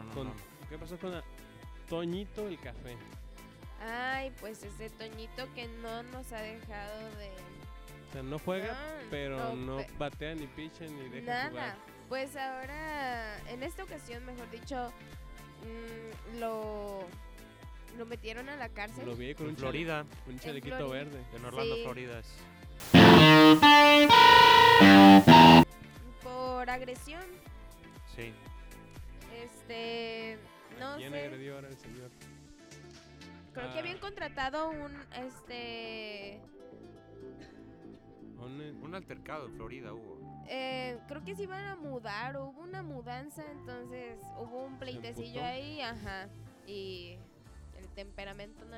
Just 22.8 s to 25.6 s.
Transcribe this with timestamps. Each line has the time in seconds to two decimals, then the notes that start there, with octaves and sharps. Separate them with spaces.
22.94 F2 A2
23.17 D#3
23.63 D4
24.10 A#4 B4
24.81 G2
25.28 E2 A#5